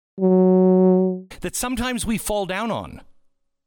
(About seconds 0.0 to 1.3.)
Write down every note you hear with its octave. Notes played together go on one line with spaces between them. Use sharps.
F#3